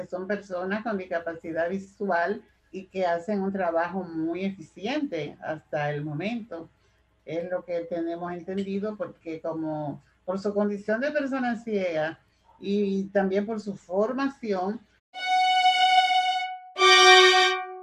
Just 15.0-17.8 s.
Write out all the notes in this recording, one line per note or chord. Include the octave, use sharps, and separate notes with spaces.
F#5
F#4 F#5 D6 G6 A#6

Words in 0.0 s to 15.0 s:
son personas con discapacidad visual y que hacen un trabajo muy eficiente hasta el momento. Es lo que tenemos entendido porque como por su condición de persona ciega y también por su formación,